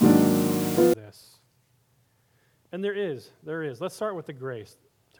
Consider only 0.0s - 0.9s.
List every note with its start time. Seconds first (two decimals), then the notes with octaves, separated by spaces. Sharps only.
0.01 G#2 D#3 F#3 A#3 D4
0.77 F3 B3 F4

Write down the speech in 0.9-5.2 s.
this? And there is, there is. Let's start with the grace to